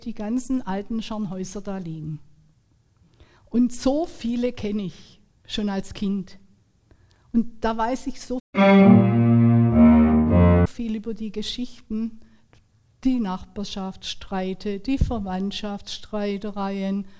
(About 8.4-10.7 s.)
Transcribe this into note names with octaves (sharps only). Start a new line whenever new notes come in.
G3
A#2
D#2
F2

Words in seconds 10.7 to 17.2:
viel über die Geschichten, die Nachbarschaftsstreite, die Verwandtschaftsstreitereien